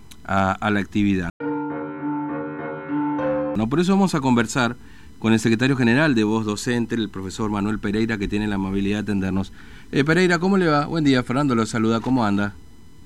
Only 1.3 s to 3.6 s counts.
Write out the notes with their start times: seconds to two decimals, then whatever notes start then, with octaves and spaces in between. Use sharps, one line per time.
1.40 D3 A#4
1.70 D#2
2.00 D3
2.29 D#2
2.59 D#2
2.89 D3
3.18 D2 C5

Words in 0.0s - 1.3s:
a, la actividad.